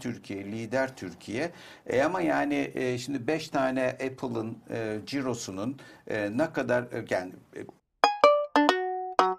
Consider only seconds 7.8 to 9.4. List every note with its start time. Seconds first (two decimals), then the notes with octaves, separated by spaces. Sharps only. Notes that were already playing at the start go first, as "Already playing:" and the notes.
8.04 G#5
8.24 D5
8.56 D4
8.69 F#4
9.19 F#3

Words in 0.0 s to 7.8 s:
Türkiye, lider Türkiye e, ama yani e, şimdi beş tane Apple'ın e, cirosunun e, ne kadar e, yani e,